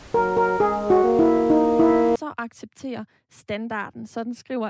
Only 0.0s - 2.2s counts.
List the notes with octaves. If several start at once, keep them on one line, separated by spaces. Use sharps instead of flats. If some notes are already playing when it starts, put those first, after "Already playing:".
F#3 A#4
A#4
G#3 G#4
F#4
A#3
E4
D#4
E4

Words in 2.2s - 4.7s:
så acceptere standarden. Sådan skriver